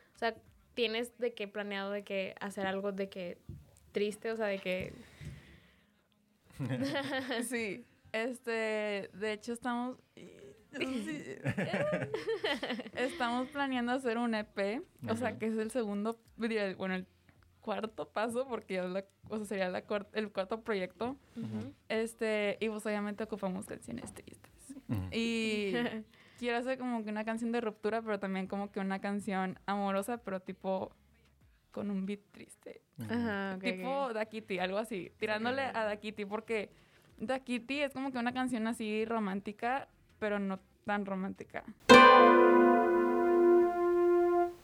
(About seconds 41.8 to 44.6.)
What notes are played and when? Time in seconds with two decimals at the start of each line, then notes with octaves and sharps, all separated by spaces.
41.89 A3 B3 B4 C5 D5 G5
42.18 F4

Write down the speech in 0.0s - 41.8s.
O sea, tienes de que planeado de que hacer algo de que triste, o sea, de que... Sí, este, de hecho estamos, estamos planeando hacer un EP, o sea, que es el segundo, bueno, el cuarto paso, porque ya es la, o sea, sería la cuar- el cuarto proyecto, este, y pues obviamente ocupamos canciones tristes. Y quiero hacer como que una canción de ruptura, pero también como que una canción amorosa, pero tipo con un beat triste. Ajá, ok, tipo ok. Da Kitty, algo así. Tirándole a Da Kitty, porque Da Kitty es como que una canción así romántica, pero no tan romántica.